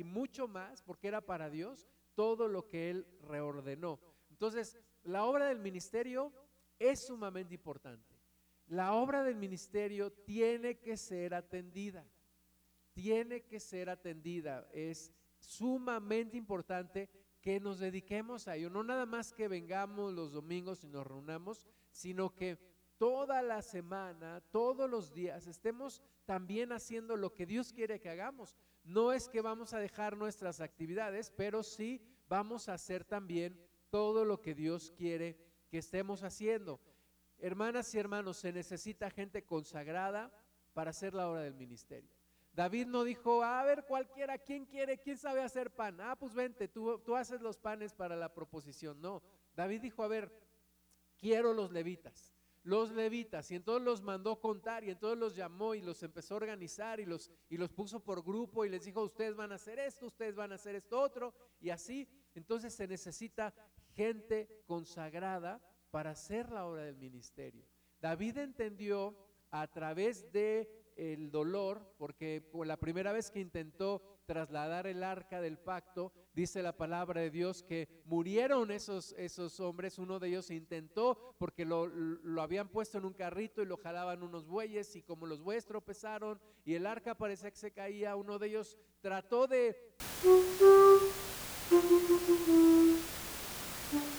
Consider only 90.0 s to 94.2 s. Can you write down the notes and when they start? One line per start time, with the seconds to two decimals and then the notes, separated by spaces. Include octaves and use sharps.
90.24 F#4
90.60 G4
91.71 F4
91.89 F4
92.08 F4
92.27 F4
92.45 E4
93.92 D4